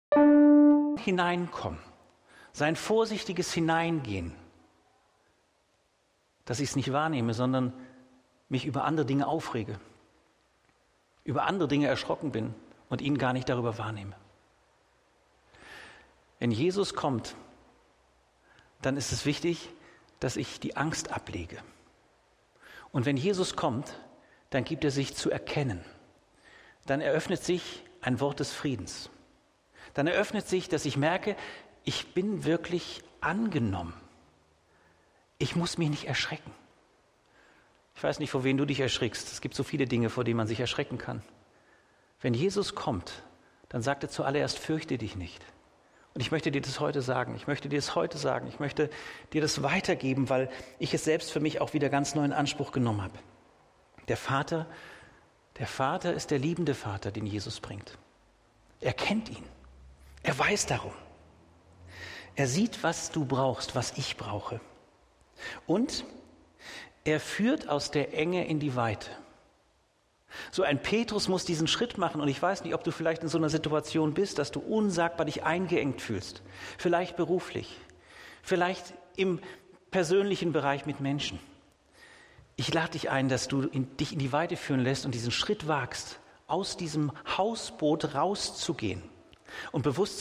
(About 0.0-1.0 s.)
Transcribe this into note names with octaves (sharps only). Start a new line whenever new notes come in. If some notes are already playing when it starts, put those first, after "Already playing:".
D4 D5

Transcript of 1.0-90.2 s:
Hineinkommen, sein vorsichtiges Hineingehen, dass ich es nicht wahrnehme, sondern mich über andere Dinge aufrege, über andere Dinge erschrocken bin und ihn gar nicht darüber wahrnehme. Wenn Jesus kommt, dann ist es wichtig, dass ich die Angst ablege. Und wenn Jesus kommt, dann gibt er sich zu erkennen. Dann eröffnet sich ein Wort des Friedens. Dann eröffnet sich, dass ich merke, ich bin wirklich angenommen. Ich muss mich nicht erschrecken. Ich weiß nicht, vor wen du dich erschrickst. Es gibt so viele Dinge, vor denen man sich erschrecken kann. Wenn Jesus kommt, dann sagt er zuallererst, fürchte dich nicht. Und ich möchte dir das heute sagen. Ich möchte dir das heute sagen. Ich möchte dir das weitergeben, weil ich es selbst für mich auch wieder ganz neu in Anspruch genommen habe. Der Vater, der Vater ist der liebende Vater, den Jesus bringt. Er kennt ihn. Er weiß darum. Er sieht, was du brauchst, was ich brauche. Und er führt aus der Enge in die Weite. So ein Petrus muss diesen Schritt machen und ich weiß nicht, ob du vielleicht in so einer Situation bist, dass du unsagbar dich eingeengt fühlst. Vielleicht beruflich, vielleicht im persönlichen Bereich mit Menschen. Ich lade dich ein, dass du in, dich in die Weite führen lässt und diesen Schritt wagst, aus diesem Hausboot rauszugehen und bewusst